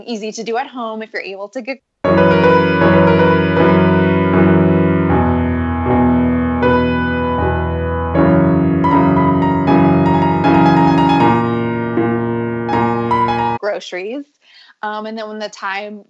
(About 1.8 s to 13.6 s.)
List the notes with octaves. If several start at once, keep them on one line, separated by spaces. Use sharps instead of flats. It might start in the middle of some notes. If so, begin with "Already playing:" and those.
F#2 E3 C#5
B4
A#4
B4
F#2 E3 C#5
B4
A#4
B4
F#2 E3 B4
F#2 E3
E2 B2
E2 B2
E2 B2 B4
E2 B2
F#2 C#3 E3 C#5
B5
F#2 C#3 E3 A#5
B5
A#5
F#2 C#3 E3 G#5
A#5
G#5
A#5
F#2 C#3 E3 G#5
A#5
G#5
A#5
G#5
A#5
G#5
A#2 A#5
A#2
G#5
A#2 A#5
B5
G#5
A#5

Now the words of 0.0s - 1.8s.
easy to do at home if you're able to get